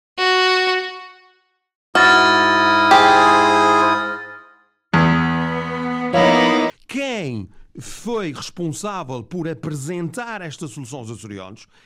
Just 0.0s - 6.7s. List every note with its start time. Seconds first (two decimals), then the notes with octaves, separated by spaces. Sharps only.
0.18 F#4
1.95 G#2 E4 F#4 D#6 F6 A6 A#6
2.91 G4 G#4 C5
4.94 E2 B3
6.13 F3 A#3 B3 D#4 E4 C#5 F5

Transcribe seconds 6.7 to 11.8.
quem foi responsável por apresentar esta solução aos açorianos